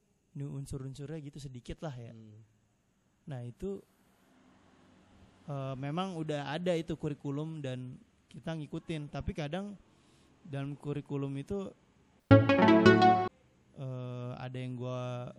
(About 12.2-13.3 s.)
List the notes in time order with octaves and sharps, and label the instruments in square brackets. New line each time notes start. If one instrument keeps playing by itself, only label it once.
[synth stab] A2 C#4
C#4
F#3 A3
E4
A2 F#4
F#4